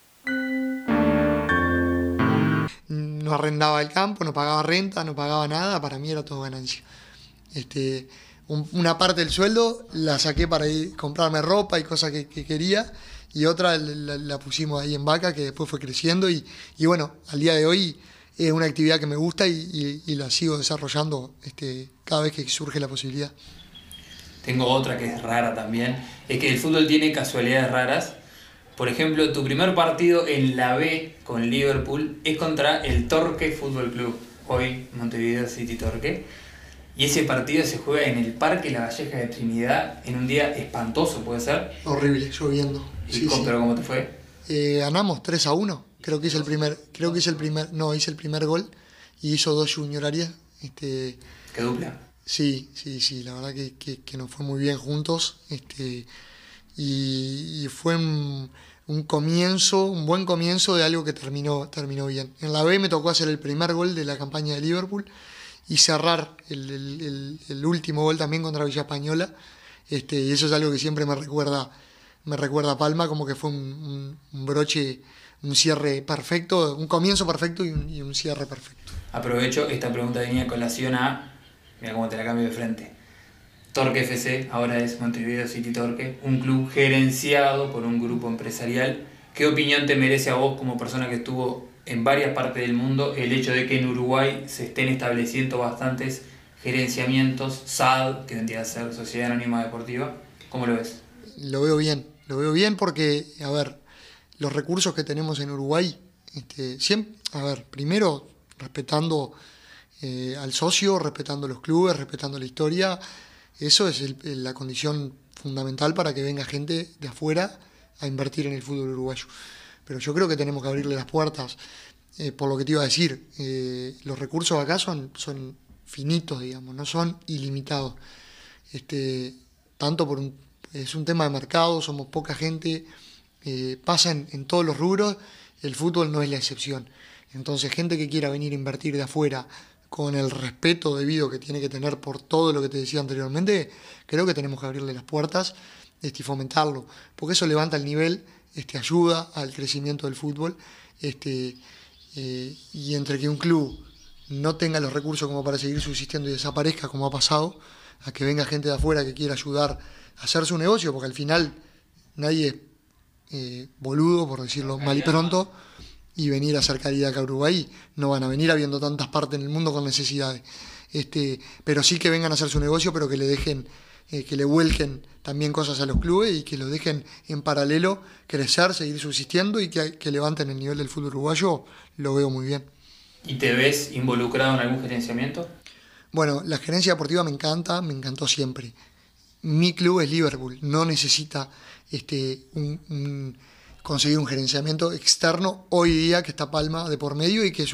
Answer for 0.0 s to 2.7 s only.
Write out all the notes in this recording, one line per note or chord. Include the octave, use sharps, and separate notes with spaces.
C4 F#6 B6
D#2 A3 A#3 D4
F2 C#6 G6 A6
A2 C3 D#3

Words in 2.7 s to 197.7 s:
no arrendaba el campo, no pagaba renta, no pagaba nada, para mí era todo ganancia. Este, un- una parte del sueldo la saqué para ir, comprarme ropa y cosas que, que quería y otra la, pusimos ahí en vaca que después fue creciendo y, bueno, al día de hoy es una actividad que me gusta y la sigo desarrollando este, cada vez que surge la posibilidad. Tengo otra que es rara también, es que el fútbol tiene casualidades raras. Por ejemplo, tu primer partido en la B con Liverpool es contra el Torque Fútbol Club, hoy Montevideo City Torque. Y ese partido se juega en el Parque La Valleja de Trinidad en un día espantoso, puede ser. Horrible, lloviendo. ¿Y Sí, cómo- sí. ¿Pero cómo te fue? Eh, ganamos 3 a 1. Creo que hice el primer, creo que hice el primer, no, hice el primer gol y hizo dos Junior Arias. Este, ¿Qué dupla? sí, sí, sí, la verdad que, que- que nos fue muy bien juntos. Este, y, y fue un, un comienzo, un buen comienzo de algo que terminó, terminó bien. En la B me tocó hacer el primer gol de la campaña de Liverpool y cerrar el, último gol también contra Villa Española. Este, y eso es algo que siempre me recuerda, me recuerda a Palma, como que fue un, broche, un cierre perfecto, un comienzo perfecto y un, cierre perfecto. Aprovecho, esta pregunta venía colación a. Mira cómo te la cambio de frente. Torque FC, ahora es Montevideo City Torque, un club gerenciado por un grupo empresarial. ¿Qué opinión te merece a vos como persona que estuvo en varias partes del mundo el hecho de que en Uruguay se estén estableciendo bastantes gerenciamientos, SAD, que vendría a ser Sociedad Anónima Deportiva? ¿Cómo lo ves? Lo veo bien, lo veo bien porque, a ver, los recursos que tenemos en Uruguay, este, siempre, a ver, primero respetando eh, al socio, respetando los clubes, respetando la historia, eso es el- la condición fundamental para que venga gente de afuera a invertir en el fútbol uruguayo. Pero yo creo que tenemos que abrirle las puertas, eh, por lo que te iba a decir, eh, los recursos acá son, son finitos, digamos, no son ilimitados. Este, tanto por un, es un tema de mercado, somos poca gente, eh, pasa en, todos los rubros, el fútbol no es la excepción. Entonces, gente que quiera venir a invertir de afuera con el respeto debido que tiene que tener por todo lo que te decía anteriormente, creo que tenemos que abrirle las puertas este, y fomentarlo, porque eso levanta el nivel, este, ayuda al crecimiento del fútbol, este, eh, y entre que un club no tenga los recursos como para seguir subsistiendo y desaparezca como ha pasado, a que venga gente de afuera que quiera ayudar a hacer su negocio, porque al final nadie es eh, boludo, por decirlo mal y pronto, y venir a hacer caridad acá a Uruguay. No van a venir habiendo tantas partes en el mundo con necesidades. Este, pero sí que vengan a hacer su negocio, pero que le dejen, eh, que le vuelquen también cosas a los clubes y que los dejen en paralelo crecer, seguir subsistiendo y que, que levanten el nivel del fútbol uruguayo, lo veo muy bien. ¿Y te ves involucrado en algún gerenciamiento? Bueno, la gerencia deportiva me encanta, me encantó siempre. Mi club es Liverpool, no necesita este, un, un- conseguir un gerenciamiento externo hoy día que está Palma de por medio y que es